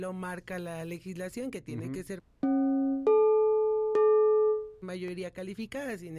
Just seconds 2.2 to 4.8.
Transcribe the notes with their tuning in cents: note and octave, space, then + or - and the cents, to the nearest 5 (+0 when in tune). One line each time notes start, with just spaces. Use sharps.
C#4 -35
A4 -30
A4 -45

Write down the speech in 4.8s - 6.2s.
mayoría calificada, sin